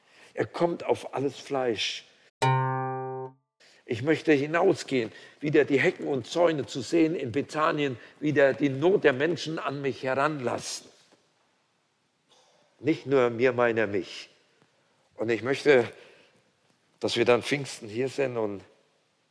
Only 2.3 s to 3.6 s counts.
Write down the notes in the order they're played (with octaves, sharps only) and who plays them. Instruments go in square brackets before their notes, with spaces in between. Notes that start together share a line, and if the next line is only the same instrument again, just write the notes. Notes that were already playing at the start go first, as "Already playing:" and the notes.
[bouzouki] C3